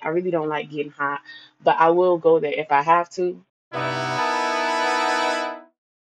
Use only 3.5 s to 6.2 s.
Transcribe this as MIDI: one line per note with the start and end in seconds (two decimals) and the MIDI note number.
3.74 4.18 43
3.74 4.18 48
3.74 5.65 59
3.74 5.65 63
3.74 5.65 64
4.19 5.55 70
4.19 5.55 71
4.19 5.55 81